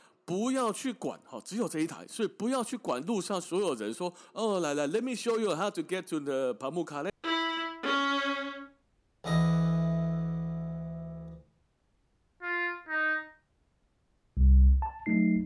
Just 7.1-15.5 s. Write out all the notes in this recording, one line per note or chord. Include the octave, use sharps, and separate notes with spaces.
E4
C#4
D2 E3 D#5
F4
D#4
C2
A5
F#3 A3 D#4 C7